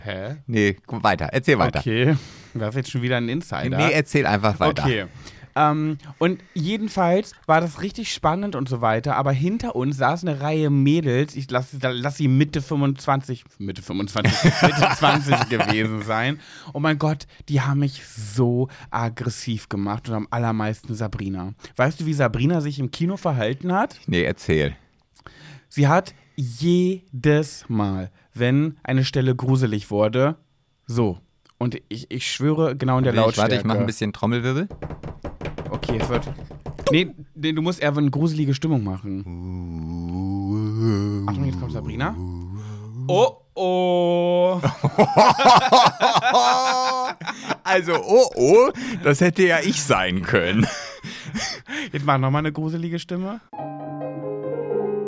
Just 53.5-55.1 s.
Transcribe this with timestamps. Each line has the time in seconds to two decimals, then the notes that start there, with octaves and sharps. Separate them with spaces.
53.53 G#5
53.58 D3 D#5 G5
53.80 D#5 G5
53.87 D3
54.01 C5 D#5
54.15 D3
54.22 G#4 C5
54.43 D3 C5
54.52 A#4
54.61 G#4
54.70 G#3 G4 A#4
54.80 G4
54.85 G#4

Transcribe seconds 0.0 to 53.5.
Hä? Nee, komm weiter, erzähl weiter. Okay. Das ist jetzt schon wieder ein Insider. Nee, erzähl einfach weiter. Okay. Ähm, und jedenfalls war das richtig spannend und so weiter, aber hinter uns saß eine Reihe Mädels, ich lass, lass sie Mitte 25, Mitte 25, Mitte 20 gewesen sein. Oh mein Gott, die haben mich so aggressiv gemacht und am allermeisten Sabrina. Weißt du, wie Sabrina sich im Kino verhalten hat? Nee, erzähl. Sie hat jedes Mal, wenn eine Stelle gruselig wurde, so. Und ich, ich schwöre, genau in der Ich, Lautstärke. warte, ich mache ein bisschen Trommelwirbel. Okay, es wird. Nee, nee, du musst eher eine gruselige Stimmung machen. Achtung, jetzt kommt Sabrina. Oh, oh. Also, oh, oh, das hätte ja ich sein können. Jetzt mach nochmal eine gruselige Stimme.